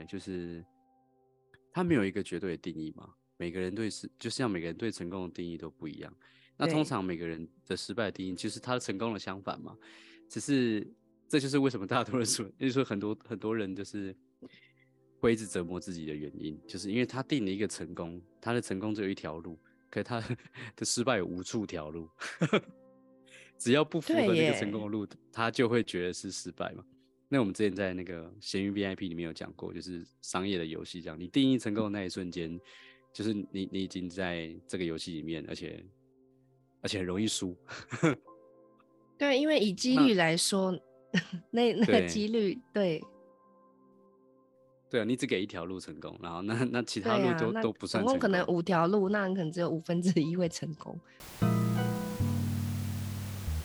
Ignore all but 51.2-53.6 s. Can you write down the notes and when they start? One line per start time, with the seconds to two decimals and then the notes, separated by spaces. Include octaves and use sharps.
51.42 A#2 F3 G#3 E4 D#6
51.75 B4 F#5 G5
52.20 G2 C#3 A#3
53.47 D#2